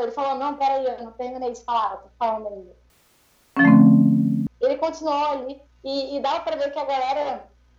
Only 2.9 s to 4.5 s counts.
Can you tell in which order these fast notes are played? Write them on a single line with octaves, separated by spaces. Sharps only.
C#4 F3 D3 A3 C4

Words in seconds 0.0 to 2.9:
Ele falou: Não, peraí, eu não terminei de falar, eu tô falando ainda.